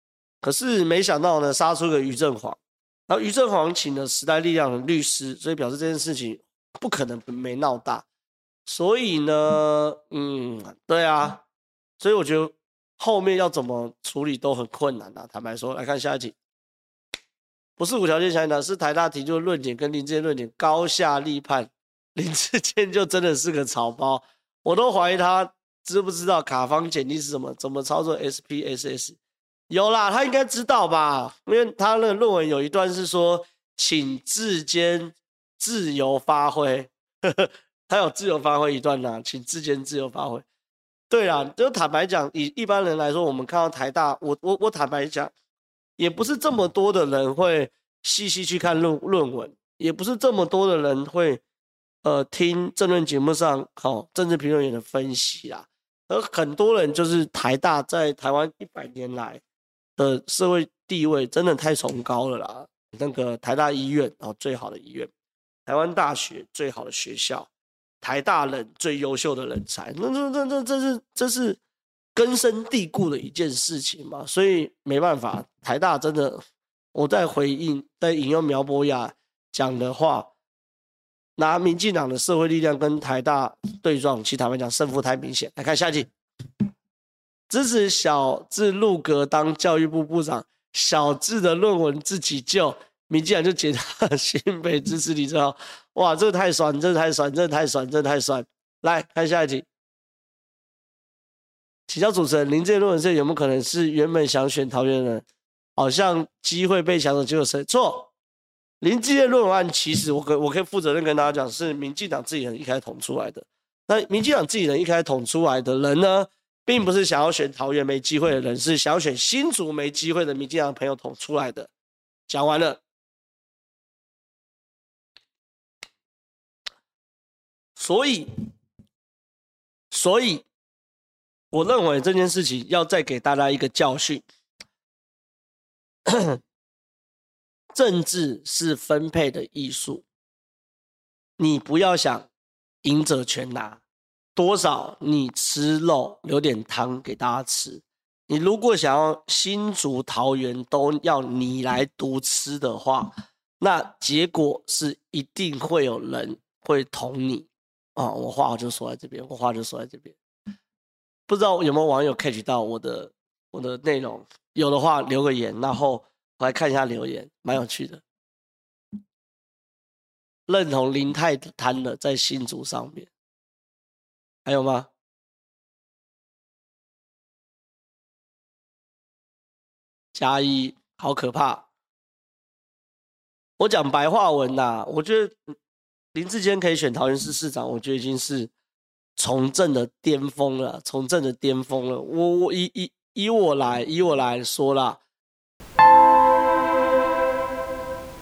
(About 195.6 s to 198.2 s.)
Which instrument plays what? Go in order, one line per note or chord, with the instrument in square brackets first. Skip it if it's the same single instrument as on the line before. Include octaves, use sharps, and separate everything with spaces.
[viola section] C4 E4 C5 [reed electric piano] A5 C6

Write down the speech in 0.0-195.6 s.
可是没想到呢，杀出个于正煌，然后于正煌请了时代力量的律师，所以表示这件事情不可能没闹大。所以呢，嗯，对啊，所以我觉得后面要怎么处理都很困难啊。坦白说，来看下一题，不是无条件相信，是台大提出的论点跟林志坚论点高下立判，林志坚就真的是个草包，我都怀疑他。知不知道卡方检定是什么？怎么操作 SPSS？有啦，他应该知道吧？因为他的论文有一段是说，请自监自由发挥，他有自由发挥一段呐、啊，请自监自由发挥。对啊，就坦白讲，以一般人来说，我们看到台大，我我我坦白讲，也不是这么多的人会细细去看论论文，也不是这么多的人会呃听政论节目上好、哦、政治评论员的分析啦。而很多人就是台大在台湾一百年来的社会地位真的太崇高了啦。那个台大医院啊，最好的医院，台湾大学最好的学校，台大人最优秀的人才，那这这这这是这是根深蒂固的一件事情嘛。所以没办法，台大真的，我在回应，在引用苗博雅讲的话。拿民进党的社会力量跟台大对撞，其实坦白讲胜负太明显。来看下一题，支持小智入阁当教育部部长，小智的论文自己救，民进党就解他新北支持李正皓。哇，这个太酸，这个太酸，这个太酸，这个太酸。来看下一题，请教主持人，您这论文是有没有可能是原本想选桃园人，好像机会被抢走，结果谁错？林志坚论文案，其实我可我可以负责任跟大家讲，是民进党自己人一开始捅出来的。那民进党自己人一开始捅出来的人呢，并不是想要选桃园没机会的人，是想要选新竹没机会的民进党朋友捅出来的。讲完了，所以，所以，我认为这件事情要再给大家一个教训。政治是分配的艺术，你不要想赢者全拿，多少你吃肉留点汤给大家吃。你如果想要新竹桃园都要你来独吃的话，那结果是一定会有人会捅你啊！我话我就说在这边，我话就说在这边。不知道有没有网友 catch 到我的 我的内容？有的话留个言，然后。我来看一下留言，蛮有趣的。认同林太贪的在新竹上面，还有吗？加一，好可怕！我讲白话文呐，我觉得林志坚可以选桃园市市长，我觉得已经是从政的巅峰了，从政的巅峰了。我我以以以我来以我来说啦。